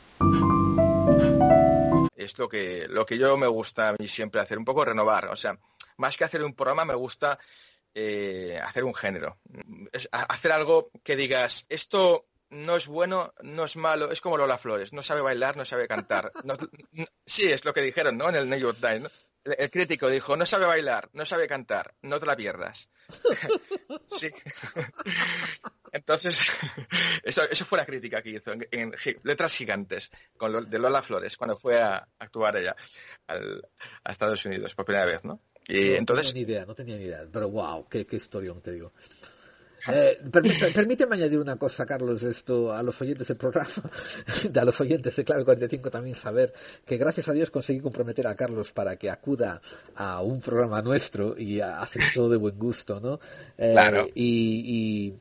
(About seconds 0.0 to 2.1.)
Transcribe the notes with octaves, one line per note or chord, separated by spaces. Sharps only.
G1 F#2 E3 D6
C6
D6
E5
D2 C3 E3 D5
F#5
E5
C3 E3 C6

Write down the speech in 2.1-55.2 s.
Es lo que, lo que yo me gusta a mí siempre hacer, un poco renovar. O sea, más que hacer un programa, me gusta eh, hacer un género. hacer algo que digas, esto no es bueno, no es malo, es como Lola Flores, no sabe bailar, no sabe cantar. sí, es lo que dijeron, ¿no? En el New York Times. El crítico dijo, no sabe bailar, no sabe cantar, no te la pierdas. sí. Entonces, eso, eso fue la crítica que hizo en, letras gigantes con de Lola Flores cuando fue a actuar ella a Estados Unidos por primera vez, ¿no? Y entonces... No tenía ni idea, no tenía ni idea, pero wow, qué, qué historión te digo. Eh, permíteme añadir una cosa, Carlos, esto a los oyentes del programa, a los oyentes de Clave 45 también saber que gracias a Dios conseguí comprometer a Carlos para que acuda a un programa nuestro y todo de buen gusto, ¿no? Eh, claro. y,